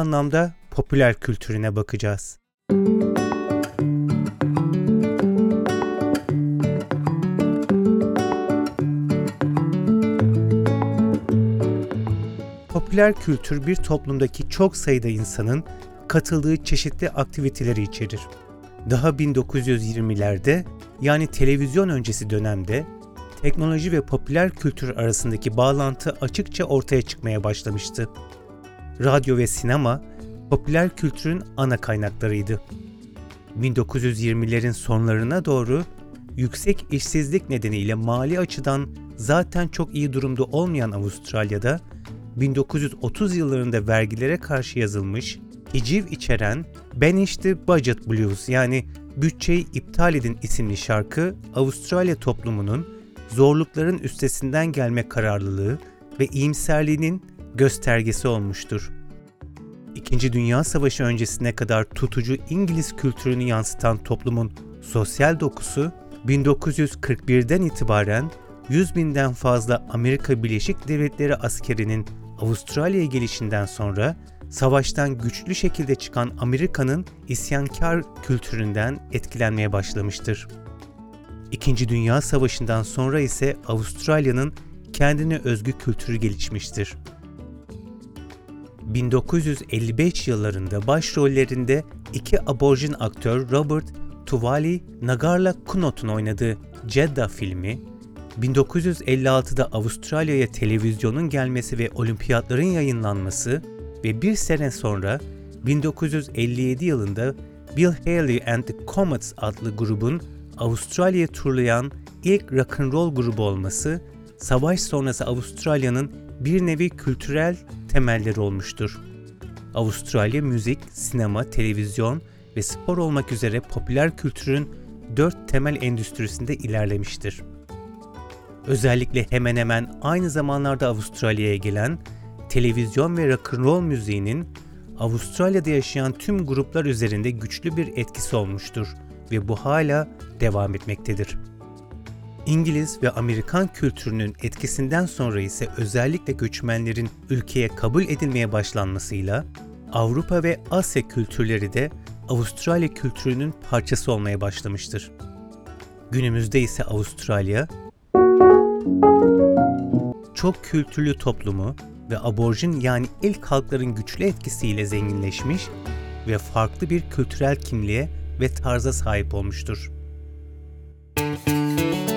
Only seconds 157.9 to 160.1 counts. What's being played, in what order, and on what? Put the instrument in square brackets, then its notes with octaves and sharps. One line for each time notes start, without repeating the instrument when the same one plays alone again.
[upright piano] A#3 F#4
F#4
A#3 G#4
F#2
G#4
F#2 A#4
C#5
B2 F5
B2